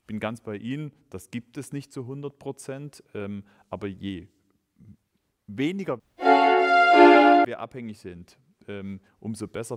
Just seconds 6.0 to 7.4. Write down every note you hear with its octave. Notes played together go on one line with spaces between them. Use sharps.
C#4 F#4 A4 F5
F5
D4 F4 G#4